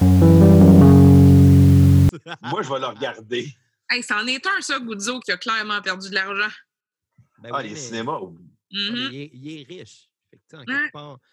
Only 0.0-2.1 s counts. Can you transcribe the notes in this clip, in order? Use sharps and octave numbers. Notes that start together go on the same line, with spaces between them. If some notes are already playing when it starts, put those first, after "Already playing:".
F#2
E3
G3
F#2
C#3